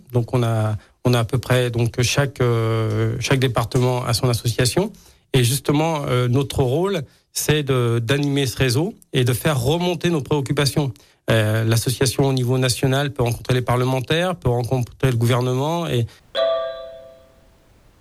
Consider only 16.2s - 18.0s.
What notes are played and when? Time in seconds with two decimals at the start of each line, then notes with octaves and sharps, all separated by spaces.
16.35 C5 C#5 E5 D6